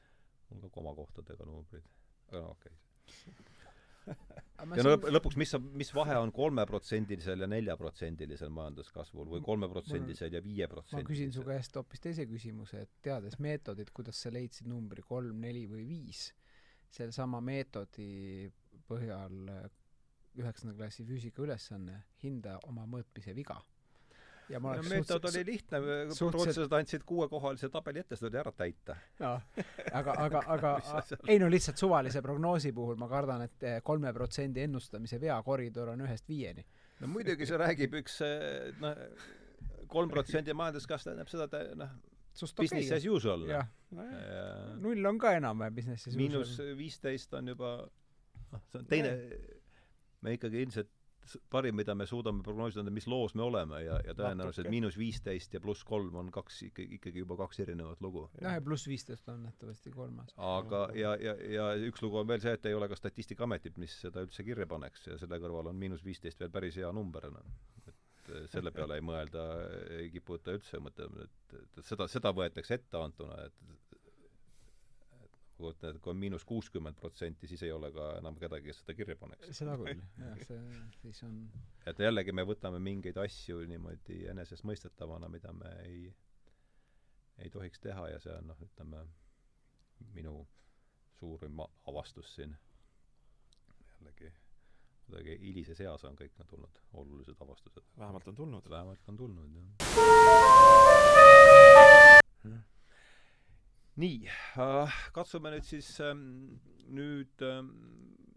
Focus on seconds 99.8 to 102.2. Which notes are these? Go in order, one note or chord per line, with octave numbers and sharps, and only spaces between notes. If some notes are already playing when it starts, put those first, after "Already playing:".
A4 A#4
E5
C5
C#5
D5 E5
C#5 D#5
C#5 D#5
D5 A5
A5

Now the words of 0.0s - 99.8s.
mul ka komakohtadega numbrid. aga no okei okay ja no lõpuks, mis mis vahe on kolmeprotsendilisel ja neljaprotsendilisel majanduskasvul või kolmeprotsendisel ja viieprotsendilisel? ma küsin su käest hoopis teise küsimuse, et teades meetodit, kuidas sa leidsid numbri kolm, neli või viis, sellesama meetodi põhjal üheksanda klassi füüsikaülesanne, hinda oma mõõtmise viga ja no, meetod oli lihtne, rootslased andsid kuuekohalise tabeli ette, seda oli ära täita. jaa, aga, aga, aga ei no lihtsalt suvalise prognoosi puhul ma kardan, et eh, kolme protsendi ennustamise veakoridor on ühest viieni. no muidugi see räägib üks eh, noh, kolm protsenti majanduskasv tähendab seda, et noh, business okay. as usual. jah, null on ka enam-vähem business as usual. miinus viisteist on juba noh, see on teine, me ikkagi ilmselt parim, mida me suudame prognoosida, on, mis loos me oleme ja, ja tõenäoliselt miinus viisteist ja pluss kolm on kaks ikkagi, ikkagi juba kaks erinevat lugu. jah, ja pluss viisteist on nähtavasti kolmas. aga, ja, ja, ja üks lugu on veel see, et ei ole ka Statistikaametit, mis seda üldse kirja paneks ja selle kõrval on miinus viisteist veel päris hea number, noh. et selle peale ei mõelda, ei kiputa üldse mõtlema, et, et seda, seda võetakse etteantuna, et kujutan ette, kui on miinus kuuskümmend protsenti, siis ei ole ka enam kedagi, kes seda kirja paneks. seda küll, jah, see siis on et jällegi me võtame mingeid asju niimoodi enesestmõistetavana, mida me ei, ei tohiks teha ja see on noh, ütleme, minu suurim avastus siin jällegi kuidagi hilises eas on kõik need tulnud, olulised avastused. vähemalt on tulnud. vähemalt on tulnud,